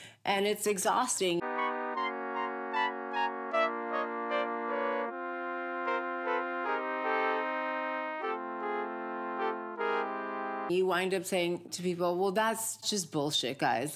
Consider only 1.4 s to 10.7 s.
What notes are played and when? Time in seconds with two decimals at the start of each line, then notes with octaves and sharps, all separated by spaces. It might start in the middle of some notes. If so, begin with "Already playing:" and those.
Already playing: B3 D#4 G4
1.56 B5 C#6
1.95 A#3 C#4 F#4 A#5 C6
2.34 A#5 C6
2.74 A5 B5
3.13 G#5 A#5
3.52 A#3 D4 F4 D5 E5
3.91 C#5 D#5
4.30 C5 D5
4.69 B4 C#5
5.08 C4 F4
5.86 A#4 C5
6.25 A4 B4
6.65 C4 D#4 G4 G#4 A#4
7.04 G4 A4
8.21 A3 C4 F4 G4 A4
8.61 G#4
9.38 G4 A4
9.77 G#3 C4 E4 G4 G#4 A#4